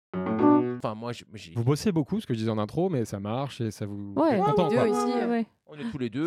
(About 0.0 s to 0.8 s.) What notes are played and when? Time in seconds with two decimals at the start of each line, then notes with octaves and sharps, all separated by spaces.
0.14 F#2
0.26 A2
0.39 B2 D4